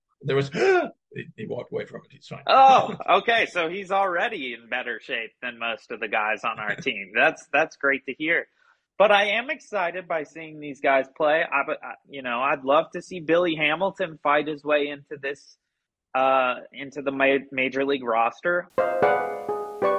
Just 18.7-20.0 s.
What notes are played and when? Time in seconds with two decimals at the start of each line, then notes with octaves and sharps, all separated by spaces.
18.78 C5 D#5 F5
19.02 G#4 B4 D5 F5 F#5
19.49 G#4
19.82 G4 B4 D5 C#6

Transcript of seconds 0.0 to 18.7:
there was he, he walked away from it. He's fine. Oh, okay. So he's already in better shape than most of the guys on our team. That's that's great to hear. But I am excited by seeing these guys play. I, you know, I'd love to see Billy Hamilton fight his way into this, uh, into the major league roster.